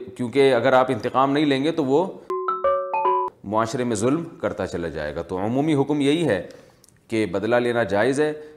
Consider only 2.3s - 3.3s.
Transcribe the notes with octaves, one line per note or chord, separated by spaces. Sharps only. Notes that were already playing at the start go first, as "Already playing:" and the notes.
Already playing: F#4
E6
C#5 D6
A5
F#4 B5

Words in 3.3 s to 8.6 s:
معاشرے میں ظلم کرتا چلا جائے گا تو عمومی حکم یہی ہے کہ بدلہ لینا جائز ہے